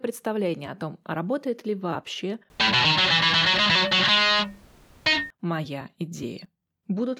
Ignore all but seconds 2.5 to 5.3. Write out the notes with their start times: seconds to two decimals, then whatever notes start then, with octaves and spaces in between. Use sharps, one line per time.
2.60 A2
2.73 B2
2.85 D#3
2.98 F#3
3.10 E3
3.23 E3
3.34 E3
3.47 F#3
3.60 G#3
3.70 E3
3.75 F#3
3.92 F#3
4.08 G#3
5.07 D#4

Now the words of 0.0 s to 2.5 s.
представление о том, работает ли вообще